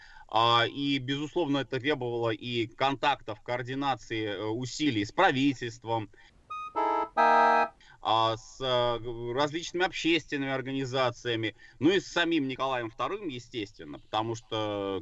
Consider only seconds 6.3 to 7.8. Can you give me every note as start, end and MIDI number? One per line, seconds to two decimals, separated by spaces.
6.50 6.67 87
6.76 7.03 63
6.76 7.03 64
6.76 7.03 68
6.76 7.03 69
7.17 7.63 58
7.17 7.63 63
7.17 7.63 76
7.17 7.63 79
7.17 7.63 80
7.17 7.63 87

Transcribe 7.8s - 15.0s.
а, с э, различными общественными организациями, ну и с самим Николаем II, естественно, потому что,